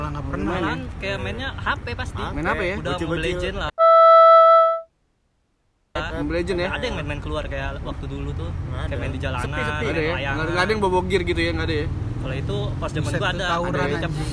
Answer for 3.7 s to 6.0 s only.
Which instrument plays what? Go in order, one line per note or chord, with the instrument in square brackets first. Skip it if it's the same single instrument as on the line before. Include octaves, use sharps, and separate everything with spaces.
[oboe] E5